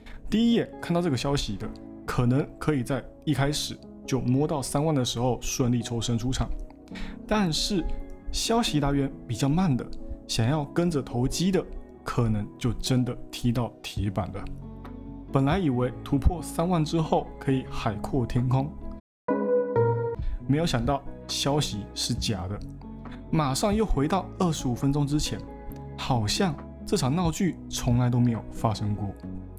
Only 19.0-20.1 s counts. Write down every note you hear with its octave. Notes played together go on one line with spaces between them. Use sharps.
G#3 C#4 B4
A#2 A#4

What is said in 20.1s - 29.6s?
没有想到。消息是假的，马上又回到二十五分钟之前，好像这场闹剧从来都没有发生过。